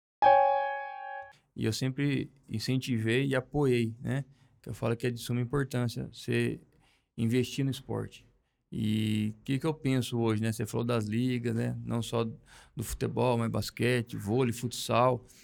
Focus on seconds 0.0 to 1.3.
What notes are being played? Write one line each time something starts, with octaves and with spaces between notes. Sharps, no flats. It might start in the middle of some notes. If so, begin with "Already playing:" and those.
C#5 G5 G#5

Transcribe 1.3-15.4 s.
e eu sempre incentivei e apoiei, né? Que eu falo que é de suma importância você investir no esporte. E o que, que eu penso hoje, né? Você falou das ligas, né? Não só do futebol, mas basquete, vôlei, futsal,